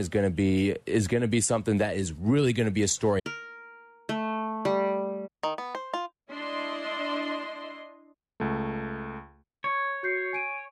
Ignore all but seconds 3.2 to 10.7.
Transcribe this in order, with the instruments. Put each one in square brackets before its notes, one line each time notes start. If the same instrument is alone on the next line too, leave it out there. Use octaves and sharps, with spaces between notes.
[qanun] A#4
A3
G3
[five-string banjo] D#3
B3
C5
F4
[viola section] D4 E4 D#5 C6
[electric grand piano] C#2 A3
[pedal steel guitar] C#5 [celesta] C#6 G#6
[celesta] F#4 G6 C7
G#5 D7 D#7